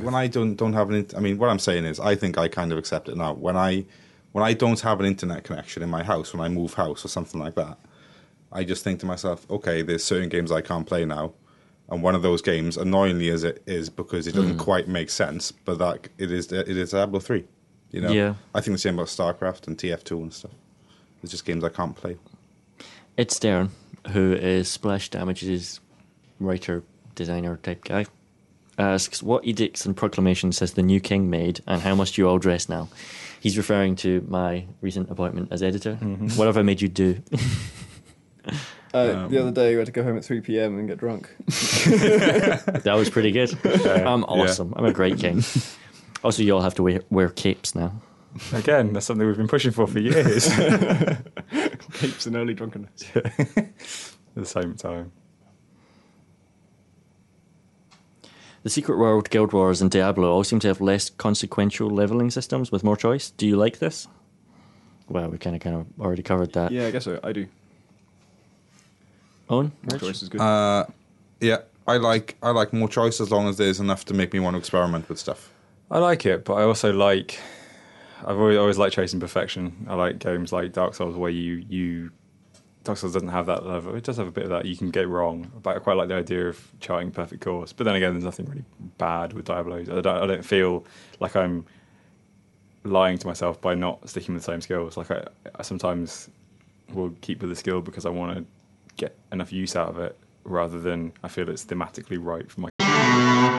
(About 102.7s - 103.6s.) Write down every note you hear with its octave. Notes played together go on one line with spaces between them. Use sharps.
G3
D3
A3
B2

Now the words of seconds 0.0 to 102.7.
I when I don't don't have an, I mean, what I'm saying is, I think I kind of accept it now. When I when I don't have an internet connection in my house, when I move house or something like that, I just think to myself, okay, there's certain games I can't play now, and one of those games, annoyingly as it is, because it doesn't mm. quite make sense, but that it is it is Diablo three. You know, Yeah. I think the same about StarCraft and TF2 and stuff. It's just games I can't play. It's Darren, who is Splash Damage's writer, designer type guy, asks, What edicts and proclamations has the new king made, and how must you all dress now? He's referring to my recent appointment as editor. Mm-hmm. What have I made you do? Uh, um, the other day, we had to go home at 3 p.m. and get drunk. that was pretty good. Uh, I'm awesome. I'm a great king. Also, you all have to wear, wear capes now. Again, that's something we've been pushing for for years. Capes and early drunkenness. Yeah. At the same time. The Secret World, Guild Wars, and Diablo all seem to have less consequential leveling systems with more choice. Do you like this? Well, we kind of kind of already covered that. Yeah, I guess so. I do. Owen? More choice is good. Uh, yeah, I like I like more choice as long as there's enough to make me want to experiment with stuff. I like it, but I also like. I've always always liked chasing perfection. I like games like Dark Souls where you you. Dark Souls doesn't have that level. It does have a bit of that. You can get wrong, but I quite like the idea of charting perfect course. But then again, there's nothing really bad with Diablo. I don't, I don't feel like I'm lying to myself by not sticking with the same skills. Like I, I sometimes will keep with the skill because I want to get enough use out of it, rather than I feel it's thematically right for my